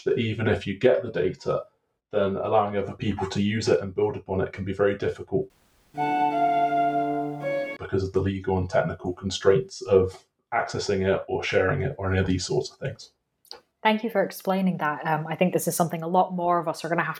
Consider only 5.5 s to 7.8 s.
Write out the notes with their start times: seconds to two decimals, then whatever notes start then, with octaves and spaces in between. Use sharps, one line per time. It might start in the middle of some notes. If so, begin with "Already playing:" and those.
5.96 D3 F#5 A5
6.33 F5
7.42 C#5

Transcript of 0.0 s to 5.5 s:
That even if you get the data, then allowing other people to use it and build upon it can be very difficult